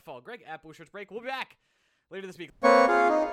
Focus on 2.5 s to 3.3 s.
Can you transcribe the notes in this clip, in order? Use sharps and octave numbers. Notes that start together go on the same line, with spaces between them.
A#3 C4 B4 C#5 C#6
F4 G#4 F5
D#4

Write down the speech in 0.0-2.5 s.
Follow Greg at Blue Shirts Break. We'll be back later this week.